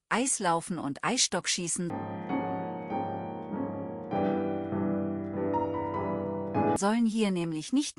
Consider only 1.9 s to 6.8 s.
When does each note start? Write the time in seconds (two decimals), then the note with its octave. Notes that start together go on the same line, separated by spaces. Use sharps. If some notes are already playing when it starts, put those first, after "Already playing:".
Already playing: G#2 F3 A#3 C#4 G5
2.29 G#2 F3 A#3 C#4 F#5
2.90 G#2 F3 A#3 C#4 G5
3.51 G#2 F3 A#3 C#4
4.11 G2 E3 G3 B3 G5
4.72 G2 E3 G3 B3
5.33 G2 E3 G3 B3
5.54 A#5
5.74 B5
5.94 G2 E3 G3 B3 B5
6.54 A2 E3 G#3 B3 D4 G#5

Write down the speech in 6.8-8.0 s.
sollen hier nämlich nicht